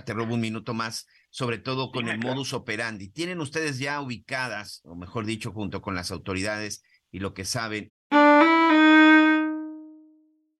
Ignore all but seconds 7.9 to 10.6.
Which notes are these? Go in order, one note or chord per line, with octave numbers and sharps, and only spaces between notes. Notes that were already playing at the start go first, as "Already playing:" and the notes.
D4
E4
D#4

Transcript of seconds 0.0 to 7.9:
Te robo un minuto más, sobre todo con el modus operandi. ¿Tienen ustedes ya ubicadas, o mejor dicho, junto con las autoridades y lo que saben,